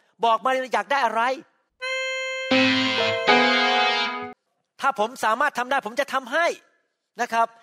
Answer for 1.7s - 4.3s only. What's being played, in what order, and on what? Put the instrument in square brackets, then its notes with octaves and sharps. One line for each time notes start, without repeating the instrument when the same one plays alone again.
[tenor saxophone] C5
[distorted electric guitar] A2 [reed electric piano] C4
[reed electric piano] A#4 E5
[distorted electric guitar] A#3 [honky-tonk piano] B3 G#4 F#5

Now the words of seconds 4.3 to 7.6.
ถ้าผมสามารถทำได้ผมจะทำให้นะครับ